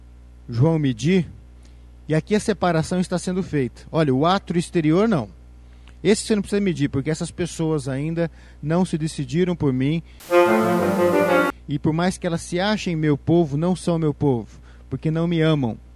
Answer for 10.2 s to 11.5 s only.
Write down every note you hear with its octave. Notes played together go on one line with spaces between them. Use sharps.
F3
A2
F3
G2
F3
G2 D4
F3 C#4